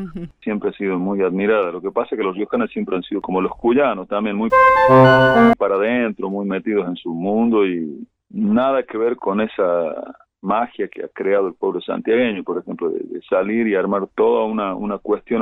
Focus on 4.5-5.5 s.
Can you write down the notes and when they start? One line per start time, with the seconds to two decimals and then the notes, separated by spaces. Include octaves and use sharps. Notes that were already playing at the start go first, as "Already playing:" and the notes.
4.52 C5
4.76 A5
4.88 C3
5.04 F#6
5.20 F#6
5.35 A#3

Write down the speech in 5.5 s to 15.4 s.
para adentro, muy metidos en su mundo y nada que ver con esa magia que ha creado el pueblo santiagueño, por ejemplo, de, salir y armar toda una, una cuestión